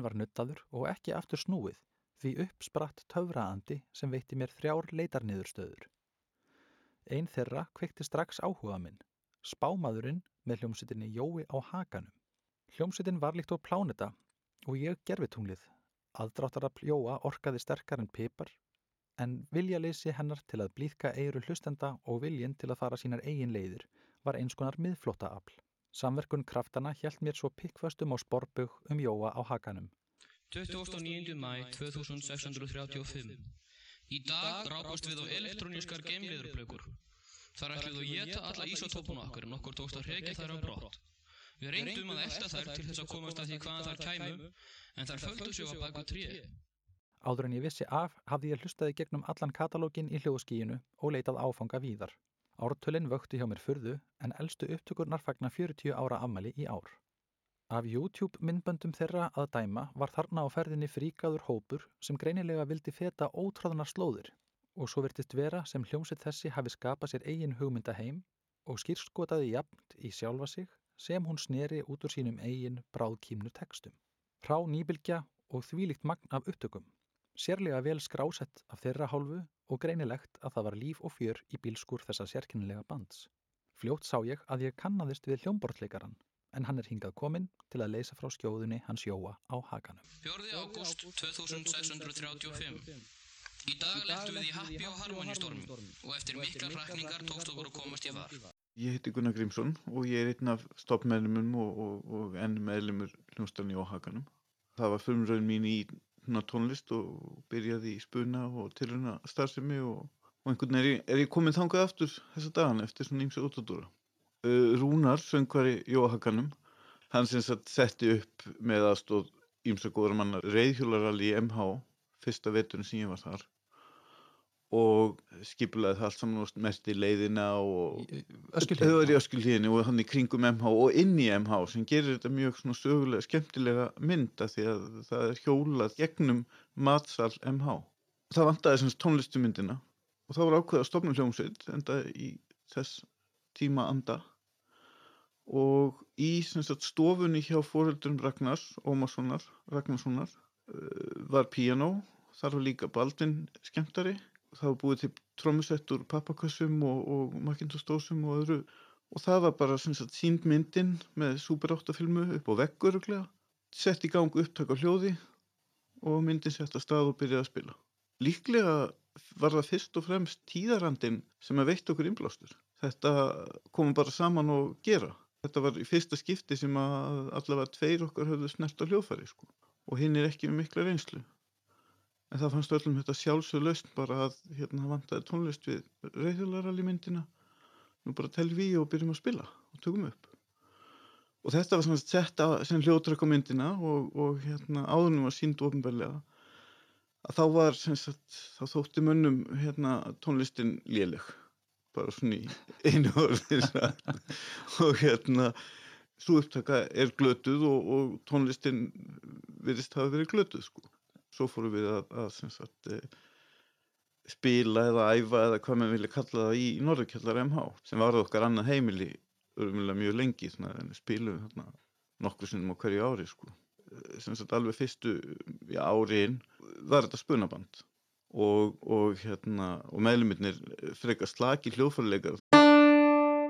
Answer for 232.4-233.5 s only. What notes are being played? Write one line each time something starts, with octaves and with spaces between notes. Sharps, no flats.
D4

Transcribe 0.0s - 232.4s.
var nuttaður og ekki aftur snúið því uppspratt töfraandi sem veitti mér þrjár leitarniðurstöður. Einn þeirra kveikti strax áhuga minn, spámaðurinn með hljómsutinni Jói á hakanum. Hljómsutin var líkt á pláneta og ég gerfi tunglið. Aðdráttara Jóa orkaði sterkar en pipar en viljaleysi hennar til að blíðka eiru hlustenda og viljinn til að fara sínar eigin leiðir var eins konar miðflóta afl. Samverkun kraftana hjælt mér svo pikkföstum á sporbug um Jóa á hakanum. 29. mæ 2635 Í dag rákast við á elektrónískar geimliðurblökur. Þar ætlum við að geta alla ísotópun okkar en okkur tókst að hrekja þær á brott. Við reyndum að elda þær til þess að komast að því hvaðan þær kæmu, en þær fölgdu sig á baku tríi. Áður en ég vissi af hafði ég hlustaði gegnum allan katalógin í hljóðskíinu og leitað áfanga víðar. Ártölinn vökti hjá mér furðu en elstu upptökurnar fagna 40 ára afmæli í ár. Af YouTube myndböndum þeirra að dæma var þarna á ferðinni fríkaður hópur sem greinilega vildi feta ótráðunar slóðir og svo vertist vera sem hljómsveit þessi hafi skapað sér eigin hugmyndaheim og skýrskotaði jafnt í sjálfa sig sem hún sneri út úr sínum eigin bráðkímnu tekstum. Hrá nýbylgja og þvílíkt magn af upptökum, sérlega vel skrásett af þeirra hálfu og greinilegt að það var líf og fjör í bílskur þessa sérkynnilega bands. Fljótt sá ég að ég kannadist við hljómbortleikaran en hann er hingað kominn til að leysa frá skjóðunni hans Jóa á hakanum. 4. ágúst 2635 Í dag lettum við í Happy og Harmony stormi og eftir miklar rækningar tókst okkur að komast í var. Ég heiti Gunnar Grímsson og ég er einn af stoppmeðlumum og, og, og enn meðlumur hljómsdalni á hakanum. Það var förmröðin mín í tónlist og byrjaði í spuna og tilhörna starfsemi og, og einhvern veginn er, er ég komið þangað aftur þessa dagan eftir svona ímsa útadúra. uh, Rúnar, söngvari Jóhakanum, hann sem sagt setti upp með aðstóð ímsa góður manna reyðhjólaralli í MH, fyrsta veturinn sem ég var þar og skipulaði það allt saman mest í leiðina og þau var í öskilíðinu og hann í kringum MH og inn í MH sem gerir þetta mjög svona sögulega skemmtilega mynda því að það er hjólað gegnum matsal MH. Það vantaði semst tónlistumyndina og þá var ákveða að stopna hljómsveit enda í þess tíma anda. Og í sagt, stofunni hjá fóröldurum Ragnars, Ómarssonar, Ragnarssonar uh, var piano, þar var líka Baldvin skemmtari það var búið til trómusett úr pappakassum og, og makintostósum og öðru. Og það var bara sínd myndin með Super 8 filmu upp á veggur sett í gang upptak á hljóði og myndin sett að stað og byrjaði að spila. Líklega var það fyrst og fremst tíðarandin sem að veitt okkur innblástur. Þetta komum bara saman og gera. Þetta var í fyrsta skipti sem að allavega tveir okkar höfðu snert á hljóðfæri sko. og hinn er ekki með mikla reynslu en það fannst öllum þetta sjálfsög löst bara að hérna vantaði tónlist við reyðjularalli myndina. Nú bara telvi við og byrjum að spila og tökum upp. Og þetta var svona sett sem hljótrak á myndina og, og hérna áðunum var sínd ofinbarlega að þá var sagt, þá þótti mönnum hérna tónlistin léleg. Bara svona í einu orðin og hérna svo upptaka er glötuð og, og tónlistin virðist hafa verið glötuð sko svo fórum við að, að sagt, eh, spila eða æfa eða hvað maður vilja kalla það í, Norðurkjallar MH sem var okkar annað heimili mjög lengi spilum þarna, nokkur sinnum á hverju ári sko. Eh, sem sagt alveg fyrstu já, áriinn var þetta spunaband og, og, hérna, og meðlumirnir frekar slaki hljóðfærleikar